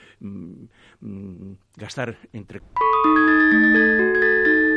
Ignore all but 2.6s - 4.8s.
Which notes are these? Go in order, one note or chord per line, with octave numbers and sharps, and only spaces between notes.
B5
A4 C#6
D#6
D#4 D#6
G#6
D#4 A6
A6
A3 A6
A6
A4 G#6
F#4
G#6
A4 A6
D#4 A6